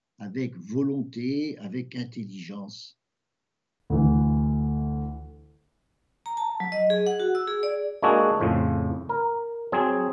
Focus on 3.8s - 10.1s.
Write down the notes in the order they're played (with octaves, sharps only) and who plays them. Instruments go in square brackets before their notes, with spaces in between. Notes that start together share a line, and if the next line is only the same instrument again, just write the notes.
[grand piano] D2 E3
[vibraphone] A#5
A5
F#3
D#5
G#4
F#5
F#4
E6
G#4
D5
[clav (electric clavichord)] G#3 A#3 D4 F#4 G#4 A4
F2 A2 C#3 F3
A#4
F#3 C4 G#4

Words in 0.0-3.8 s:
avec volonté, avec intelligence.